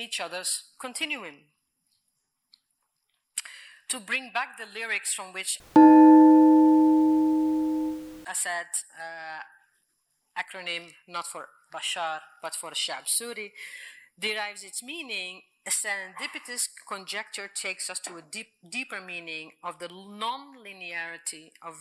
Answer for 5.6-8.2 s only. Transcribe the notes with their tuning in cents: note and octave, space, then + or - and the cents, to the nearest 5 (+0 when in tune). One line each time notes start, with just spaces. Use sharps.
D#4 +0 B4 +45 A5 +0